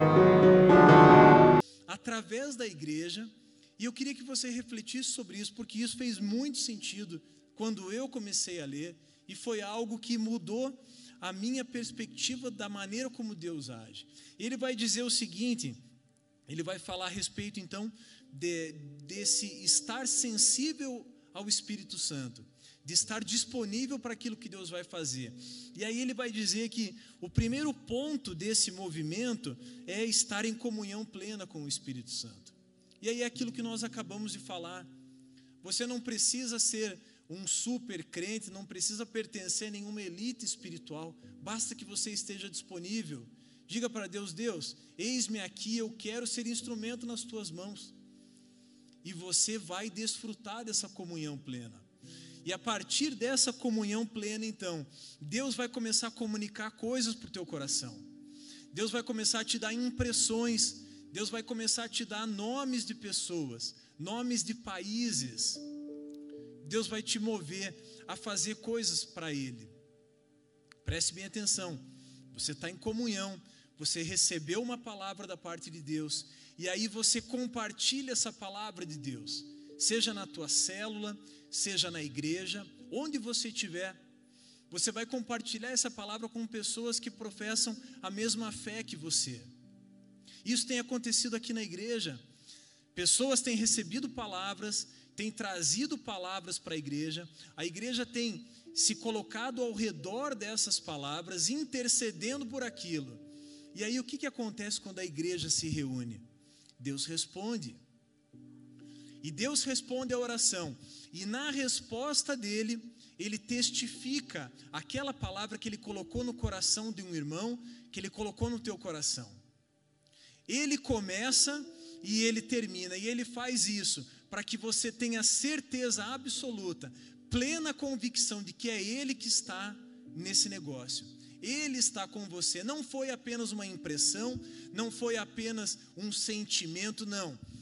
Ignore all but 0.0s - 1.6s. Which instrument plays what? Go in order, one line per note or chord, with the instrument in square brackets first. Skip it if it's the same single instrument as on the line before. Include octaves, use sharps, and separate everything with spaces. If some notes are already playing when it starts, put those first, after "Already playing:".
Already playing: [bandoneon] G#2 F3 B3 [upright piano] D#3
[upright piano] F#3
F#3
[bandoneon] D2 D3 G#3 D4 [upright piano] F3
[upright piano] D#3
B2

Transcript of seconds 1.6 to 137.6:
através da igreja, e eu queria que você refletisse sobre isso, porque isso fez muito sentido quando eu comecei a ler, e foi algo que mudou a minha perspectiva da maneira como Deus age. Ele vai dizer o seguinte: ele vai falar a respeito então de, desse estar sensível ao Espírito Santo, de estar disponível para aquilo que Deus vai fazer. E aí ele vai dizer que o primeiro ponto desse movimento é estar em comunhão plena com o Espírito Santo. E aí é aquilo que nós acabamos de falar. Você não precisa ser um super crente, não precisa pertencer a nenhuma elite espiritual, basta que você esteja disponível. Diga para Deus: Deus, eis-me aqui, eu quero ser instrumento nas tuas mãos. E você vai desfrutar dessa comunhão plena. E a partir dessa comunhão plena, então, Deus vai começar a comunicar coisas para o teu coração. Deus vai começar a te dar impressões. Deus vai começar a te dar nomes de pessoas, nomes de países. Deus vai te mover a fazer coisas para Ele. Preste bem atenção. Você está em comunhão, você recebeu uma palavra da parte de Deus, e aí você compartilha essa palavra de Deus, seja na tua célula, seja na igreja, onde você estiver. Você vai compartilhar essa palavra com pessoas que professam a mesma fé que você. Isso tem acontecido aqui na igreja. Pessoas têm recebido palavras, têm trazido palavras para a igreja, a igreja tem se colocado ao redor dessas palavras, intercedendo por aquilo. E aí o que, que acontece quando a igreja se reúne? Deus responde. E Deus responde a oração. E na resposta dele, ele testifica aquela palavra que ele colocou no coração de um irmão, que ele colocou no teu coração. Ele começa e ele termina, e ele faz isso para que você tenha certeza absoluta, plena convicção de que é Ele que está nesse negócio. Ele está com você. Não foi apenas uma impressão, não foi apenas um sentimento, não.